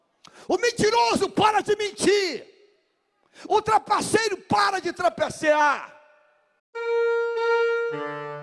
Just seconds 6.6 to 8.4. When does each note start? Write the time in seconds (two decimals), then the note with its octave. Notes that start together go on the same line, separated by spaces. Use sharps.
6.75 A#4
7.36 A#4
7.92 D3